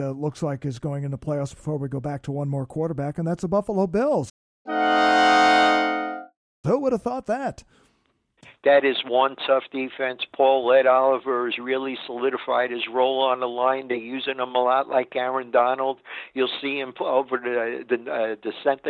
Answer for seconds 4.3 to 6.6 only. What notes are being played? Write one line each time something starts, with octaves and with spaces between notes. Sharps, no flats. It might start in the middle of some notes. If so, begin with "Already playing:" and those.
A3 C4 D#4 D#5 F5 F#5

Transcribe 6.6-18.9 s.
Who would have thought that? That is one tough defense. Paul Ed Oliver has really solidified his role on the line. They're using him a lot like Aaron Donald. You'll see him over the the, uh, the center.